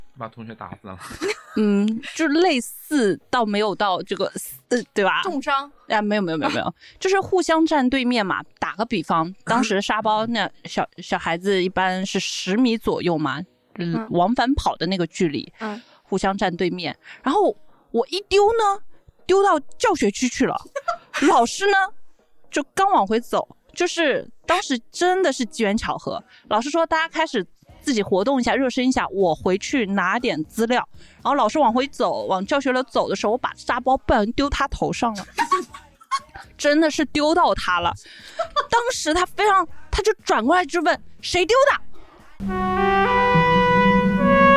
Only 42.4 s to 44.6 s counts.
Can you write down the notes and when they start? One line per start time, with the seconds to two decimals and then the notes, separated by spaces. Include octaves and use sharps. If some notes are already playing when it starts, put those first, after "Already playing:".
Already playing: G3
42.49 F#4
42.77 G4
43.05 B4
43.34 E3
43.56 F#3
43.77 G3
43.98 A3
44.19 B3 C#5